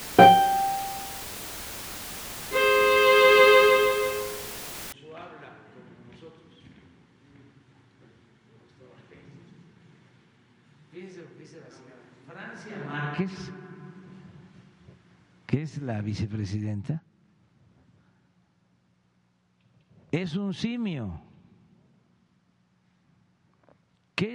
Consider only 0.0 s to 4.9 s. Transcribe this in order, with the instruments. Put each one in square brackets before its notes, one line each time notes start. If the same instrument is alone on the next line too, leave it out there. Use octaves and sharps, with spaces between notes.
[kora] G5
[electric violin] G#4 C5